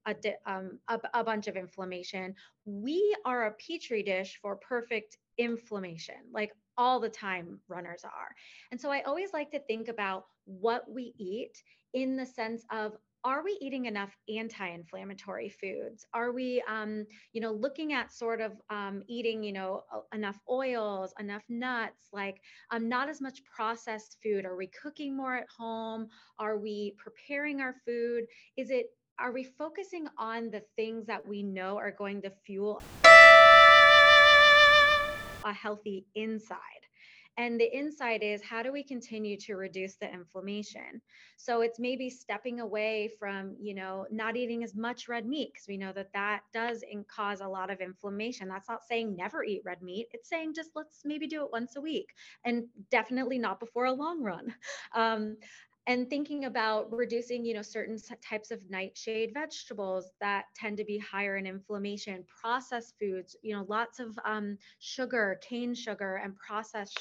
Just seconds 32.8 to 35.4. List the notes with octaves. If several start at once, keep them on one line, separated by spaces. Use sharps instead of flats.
D5 E5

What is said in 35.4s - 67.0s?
a healthy inside and the insight is how do we continue to reduce the inflammation? So it's maybe stepping away from, you know, not eating as much red meat because we know that that does cause a lot of inflammation. That's not saying never eat red meat. It's saying just let's maybe do it once a week and definitely not before a long run. Um, and thinking about reducing you know certain types of nightshade vegetables that tend to be higher in inflammation processed foods you know lots of um, sugar cane sugar and processed